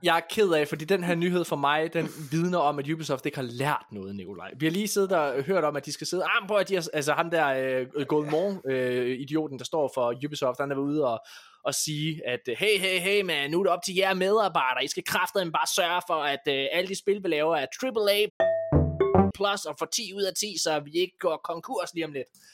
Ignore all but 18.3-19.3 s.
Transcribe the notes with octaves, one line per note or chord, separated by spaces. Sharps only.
E5
E2 D3
G4
F#2 G3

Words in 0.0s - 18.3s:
jeg er ked af, fordi den her nyhed for mig, den vidner om, at Ubisoft ikke har lært noget, Nikolaj. Vi har lige siddet og hørt om, at de skal sidde, ah, prøv at de har, altså ham der, øh, Goldmore, øh, idioten, der står for Ubisoft, han er ude og, og sige, at øh, hey, hey, hey, man, nu er det op til jer medarbejdere, I skal kraftedeme bare sørge for, at øh, alle de spil, vi laver, er AAA+,